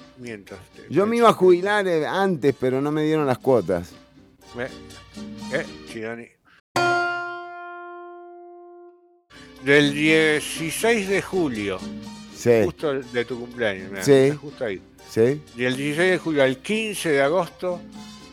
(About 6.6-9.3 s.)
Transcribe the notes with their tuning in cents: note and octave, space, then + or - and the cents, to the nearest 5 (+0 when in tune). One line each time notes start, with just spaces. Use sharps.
F4 +5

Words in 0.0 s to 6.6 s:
miento. Yo me iba a jubilar eh, antes, pero no me dieron las cuotas. Eh, Gianni.